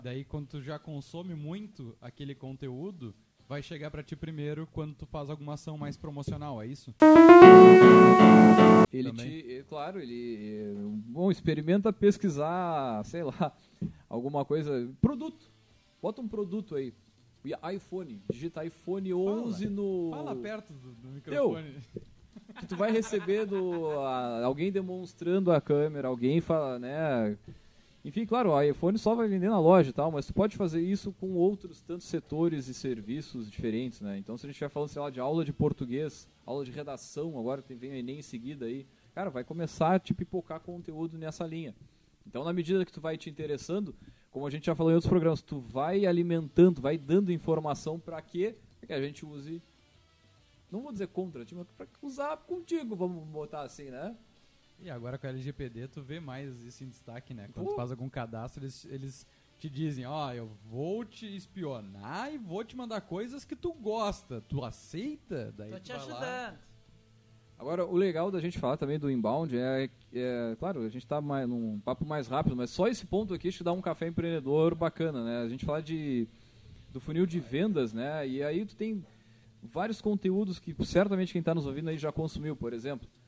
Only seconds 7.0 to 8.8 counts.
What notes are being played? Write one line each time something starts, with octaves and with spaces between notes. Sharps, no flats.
D#4
E4
F4
C2 B2 F#3 A3 F#4
C2 B2 F#3 A3
B1 A2 F3 A3 D4
B1 A2 F3 A3 D4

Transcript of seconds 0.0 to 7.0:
daí, quando tu já consome muito aquele conteúdo, vai chegar para ti primeiro quando tu faz alguma ação mais promocional, é isso?